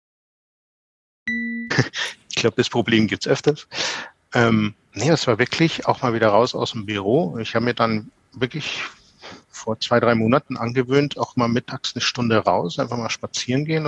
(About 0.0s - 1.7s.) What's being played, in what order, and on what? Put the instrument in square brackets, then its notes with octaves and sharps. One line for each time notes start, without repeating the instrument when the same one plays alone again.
[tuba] A#3 [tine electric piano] B6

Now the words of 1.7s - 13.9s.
ich glaube, das Problem gibt's öfters. Ähm, nee, das war wirklich auch mal wieder raus aus dem Büro. Ich habe mir dann wirklich vor zwei, drei Monaten angewöhnt, auch mal mittags eine Stunde raus, einfach mal spazieren gehen